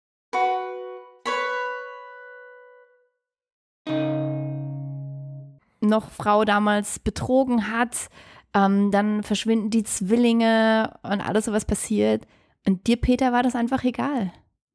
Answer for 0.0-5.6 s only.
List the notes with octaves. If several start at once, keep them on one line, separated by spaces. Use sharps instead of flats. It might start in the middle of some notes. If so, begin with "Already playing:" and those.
F#4 B4
B4 C#5 B5
C#3 D#4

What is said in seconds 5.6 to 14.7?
noch Frau damals betrogen hat. Ähm, dann verschwinden die Zwillinge und alles so was passiert. Und dir, Peter, war das einfach egal.